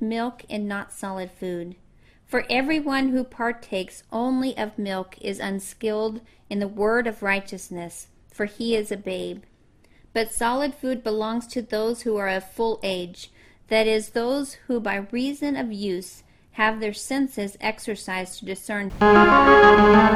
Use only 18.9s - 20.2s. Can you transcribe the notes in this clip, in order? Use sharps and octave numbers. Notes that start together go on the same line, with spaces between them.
G#3
F4
C#4
G#4
G#3
G#3
A3